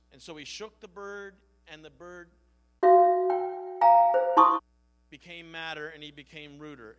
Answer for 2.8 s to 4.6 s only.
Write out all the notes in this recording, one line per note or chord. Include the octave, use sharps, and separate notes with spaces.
F#4 E5 F5
G5
F5 G#5 A#5
C5
E4 A5 C6 C#6 D#6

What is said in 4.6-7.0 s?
became madder and he became ruder.